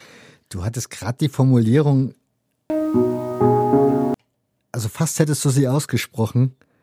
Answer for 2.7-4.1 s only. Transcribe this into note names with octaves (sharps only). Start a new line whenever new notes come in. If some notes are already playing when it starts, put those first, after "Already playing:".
Already playing: D#4
B2
B2 G#4
C#3
G#4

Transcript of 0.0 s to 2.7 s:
Du hattest gerade die Formulierung,